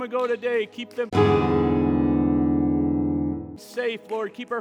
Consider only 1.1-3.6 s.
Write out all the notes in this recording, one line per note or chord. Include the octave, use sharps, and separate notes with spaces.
E2 G#2 D3 G3 G#4